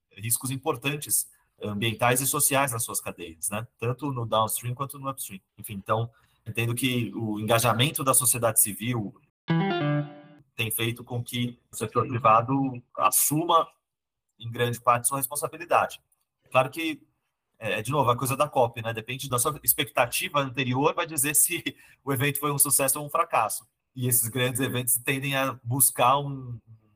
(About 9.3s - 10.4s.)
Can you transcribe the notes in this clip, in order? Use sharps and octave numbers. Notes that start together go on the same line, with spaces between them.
E3
G3
F4
D3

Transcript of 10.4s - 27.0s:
tem feito com que o setor privado assuma em grande parte, sua responsabilidade. Claro que, é, de novo, a coisa da COP, né? Depende da sua expectativa anterior, vai dizer se o evento foi um sucesso ou um fracasso. E esses grandes eventos tendem a buscar um